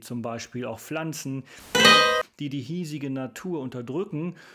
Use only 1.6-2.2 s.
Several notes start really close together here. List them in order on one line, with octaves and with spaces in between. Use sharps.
B4 C5 D#5